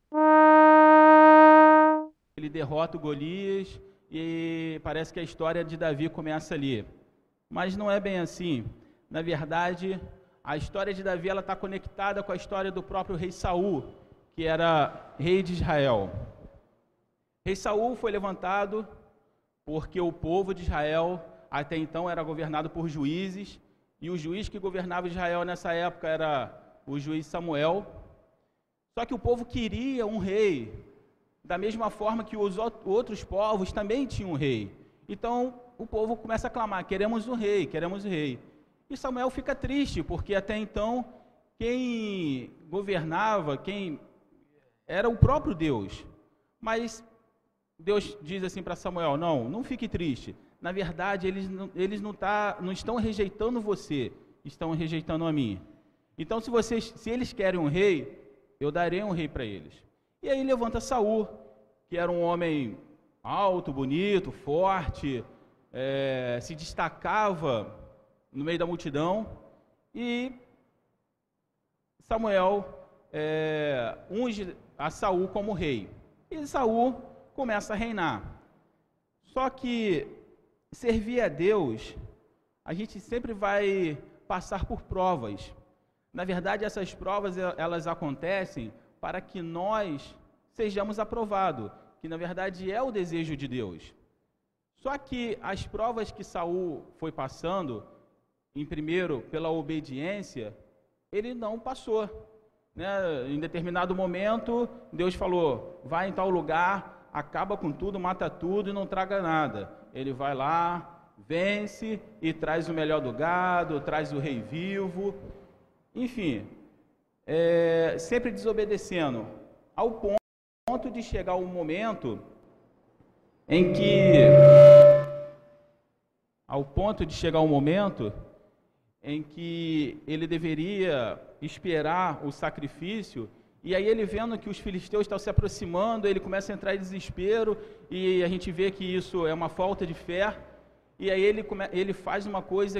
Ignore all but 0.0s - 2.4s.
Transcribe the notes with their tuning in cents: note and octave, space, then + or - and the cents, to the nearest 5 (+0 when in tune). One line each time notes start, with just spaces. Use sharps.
D#4 -5